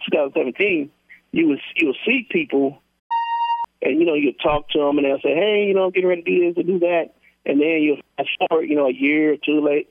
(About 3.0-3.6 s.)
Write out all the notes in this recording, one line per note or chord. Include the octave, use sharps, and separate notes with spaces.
A#5